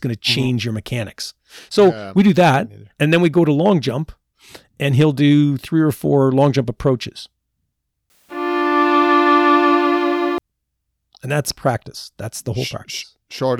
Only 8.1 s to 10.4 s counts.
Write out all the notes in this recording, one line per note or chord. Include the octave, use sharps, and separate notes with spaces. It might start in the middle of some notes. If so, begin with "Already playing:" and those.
D4 F4